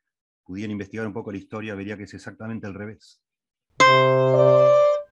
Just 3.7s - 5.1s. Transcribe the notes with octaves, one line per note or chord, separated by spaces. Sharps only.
C3 C5
D5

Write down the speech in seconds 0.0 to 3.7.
pudiera investigar un poco la historia, vería que es exactamente al revés,